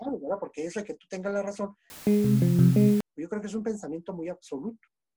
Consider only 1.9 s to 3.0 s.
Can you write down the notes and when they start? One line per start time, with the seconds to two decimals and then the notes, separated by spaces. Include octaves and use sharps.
2.07 G#3
2.24 C3
2.42 F3
2.59 C3
2.76 G#3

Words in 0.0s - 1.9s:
Claro, ¿verdad? Porque eso de que tú tengas la razón,